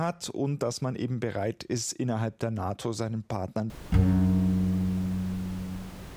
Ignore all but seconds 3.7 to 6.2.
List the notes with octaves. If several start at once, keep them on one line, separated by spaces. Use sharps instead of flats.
F#2 D4